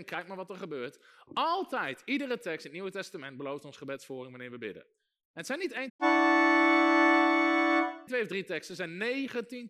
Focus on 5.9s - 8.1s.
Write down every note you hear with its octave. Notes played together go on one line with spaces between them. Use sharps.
D4 E4 F#5 A5 C#6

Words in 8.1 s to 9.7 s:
2 of 3 teksten, het zijn 19